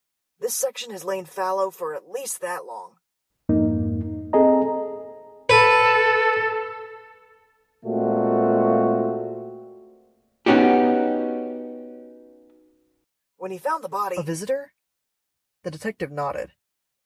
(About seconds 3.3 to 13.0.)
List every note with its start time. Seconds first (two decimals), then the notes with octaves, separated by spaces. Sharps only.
3.49 F2 G#2 A#3 D#4
4.33 C4 G#4 A4 D#5 A#5
5.50 A4 B4
7.84 A#2 G#3 A3 C4 F#4
10.46 B3 C#4 D#4 F#4 G4